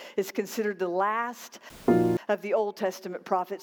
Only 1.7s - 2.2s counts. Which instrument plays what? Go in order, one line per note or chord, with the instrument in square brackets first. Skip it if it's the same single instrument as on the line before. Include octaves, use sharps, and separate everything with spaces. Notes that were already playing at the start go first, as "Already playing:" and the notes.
[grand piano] A#2 F3 A#3 D#4 F#4 [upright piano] F4